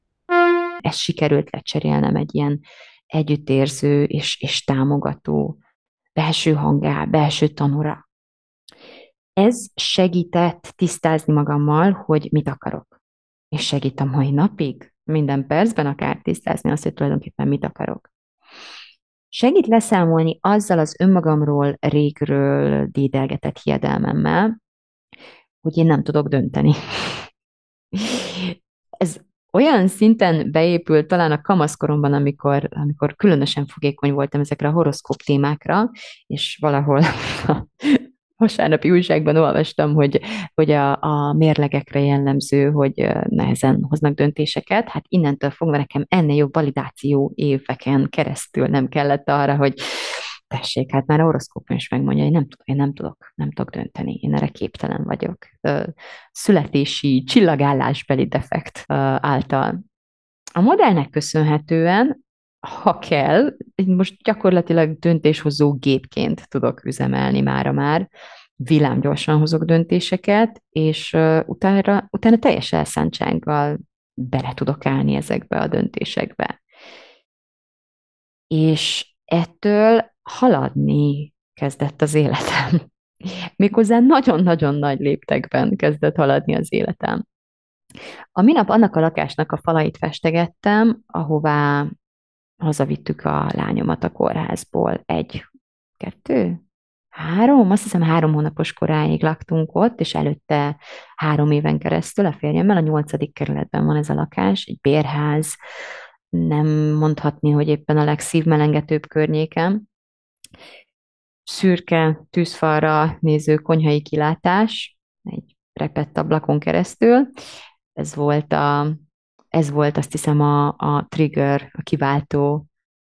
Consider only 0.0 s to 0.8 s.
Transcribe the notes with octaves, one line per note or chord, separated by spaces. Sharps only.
F4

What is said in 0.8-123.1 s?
Ez sikerült lecserélnem egy ilyen együttérző és, és támogató belső hangá, belső tanúra. Ez segített tisztázni magammal, hogy mit akarok. És segít a mai napig, minden percben akár tisztázni azt, hogy tulajdonképpen mit akarok. Segít leszámolni azzal az önmagamról régről dédelgetett hiedelmemmel, hogy én nem tudok dönteni. Ez olyan szinten beépült talán a kamaszkoromban, amikor, amikor különösen fogékony voltam ezekre a horoszkóp témákra, és valahol vasárnapi újságban olvastam, hogy, hogy a, a mérlegekre jellemző, hogy nehezen hoznak döntéseket. Hát innentől fogva nekem ennél jobb validáció éveken keresztül nem kellett arra, hogy tessék, hát már a is megmondja, hogy nem tudok, én nem tudok, nem tudok dönteni, én erre képtelen vagyok. Születési csillagállásbeli defekt által. A modellnek köszönhetően ha kell, most gyakorlatilag döntéshozó gépként tudok üzemelni mára már, villámgyorsan hozok döntéseket, és utána, utána teljes elszántsággal bele tudok állni ezekbe a döntésekbe. És ettől haladni kezdett az életem. Méghozzá nagyon-nagyon nagy léptekben kezdett haladni az életem. A minap annak a lakásnak a falait festegettem, ahová hazavittük a lányomat a kórházból. Egy, kettő, három, azt hiszem három hónapos koráig laktunk ott, és előtte három éven keresztül a férjemmel, a nyolcadik kerületben van ez a lakás, egy bérház, nem mondhatni, hogy éppen a legszívmelengetőbb környéken. Szürke tűzfalra néző konyhai kilátás, egy repett ablakon keresztül. Ez volt, a, ez volt azt hiszem a, a trigger, a kiváltó